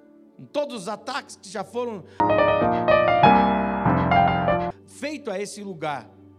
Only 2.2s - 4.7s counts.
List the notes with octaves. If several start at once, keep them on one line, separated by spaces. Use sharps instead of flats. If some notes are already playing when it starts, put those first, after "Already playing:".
Already playing: G#2 F3 G#3 D4 F4 A#5
D#5
D5
D#5
A#2 F3 A#3 D#4
D#5
D5
F5
C2 C3 G3 A#3 G#5
F1 F2 C3 G3 D4
F5
G5
F5
D5
F3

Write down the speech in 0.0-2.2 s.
com todos os ataques que já foram